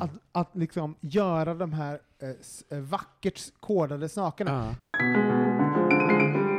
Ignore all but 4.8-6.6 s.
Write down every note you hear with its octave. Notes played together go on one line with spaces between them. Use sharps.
G#6
B2 B6
G#3
B2
G#3
D3
F3 G#3
D3 D7
D#7
F3 G#3 C7
D3 D7
G3